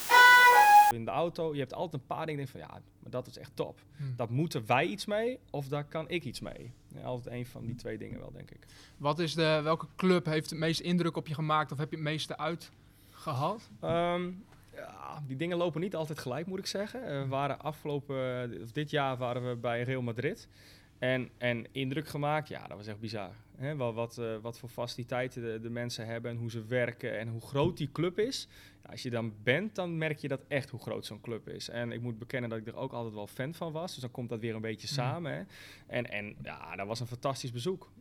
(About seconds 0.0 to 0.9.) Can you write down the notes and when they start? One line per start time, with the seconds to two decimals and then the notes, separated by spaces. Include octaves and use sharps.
0.11 B4
0.54 G#5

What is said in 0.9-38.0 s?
in de auto, je hebt altijd een paar dingen van ja, maar dat is echt top. Hm. Dat moeten wij iets mee of daar kan ik iets mee. Ja, altijd een van die twee dingen wel, denk ik. Wat is de, welke club heeft het meest indruk op je gemaakt of heb je het meeste uitgehaald? Ehm, ja, die dingen lopen niet altijd gelijk, moet ik zeggen. Waren afgelopen, of dit jaar waren we bij Real Madrid. En, en indruk gemaakt, ja, dat was echt bizar. Hè, wel wat, eh, wat voor faciliteiten de, de mensen hebben en hoe ze werken en hoe groot die club is. Ja, als je dan bent, dan merk je dat echt hoe groot zo'n club is. En ik moet bekennen dat ik er ook altijd wel fan van was. Dus dan komt dat weer een beetje Mm. samen. Hè. En, en ja, dat was een fantastisch bezoek.